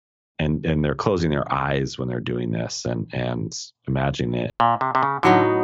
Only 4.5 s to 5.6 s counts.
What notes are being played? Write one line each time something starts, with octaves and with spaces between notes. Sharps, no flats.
A#2
C3
C3
C#3
A2 D3 F#3 B3 D#4